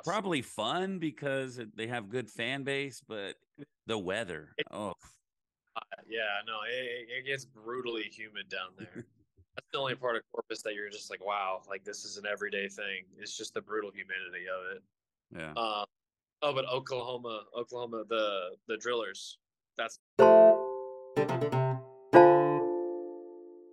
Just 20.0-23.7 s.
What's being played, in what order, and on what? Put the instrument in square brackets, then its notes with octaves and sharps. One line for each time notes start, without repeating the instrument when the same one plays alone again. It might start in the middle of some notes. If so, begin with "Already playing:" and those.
[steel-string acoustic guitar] F3 A3 [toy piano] G4 C5 A5 C6
[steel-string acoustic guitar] D3 G3
C3 F3
D3
C3
[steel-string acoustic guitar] D3 [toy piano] D4 F4 C5 F5 A5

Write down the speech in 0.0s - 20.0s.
probably fun because they have good fan base, but the weather. Oh, Yeah, no, it, it gets brutally humid down there. That's the only part of Corpus that you're just like, wow, like this is an everyday thing. It's just the brutal humidity of it. Yeah. Um, oh, but Oklahoma, Oklahoma, the the Drillers. That's